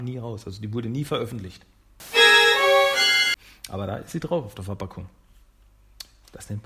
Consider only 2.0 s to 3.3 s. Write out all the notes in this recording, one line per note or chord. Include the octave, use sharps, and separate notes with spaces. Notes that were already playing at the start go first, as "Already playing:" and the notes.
G#4 A#4 E6 G#6 A#6
G4 C#5
F6 F#6 G#6 C7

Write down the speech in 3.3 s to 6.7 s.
Aber da ist sie drauf auf der Verpackung. Das nennt